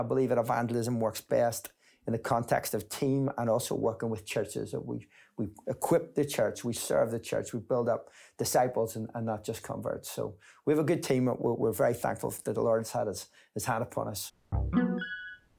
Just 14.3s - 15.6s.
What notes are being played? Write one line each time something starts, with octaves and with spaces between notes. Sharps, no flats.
C2 G2
F3 F#3 A#3 B3
F#6 G#6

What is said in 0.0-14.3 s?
I believe that evangelism works best in the context of team and also working with churches. That we we equip the church, we serve the church, we build up disciples and, and not just converts. So we have a good team. We're, we're very thankful that the Lord's had his, his hand upon us.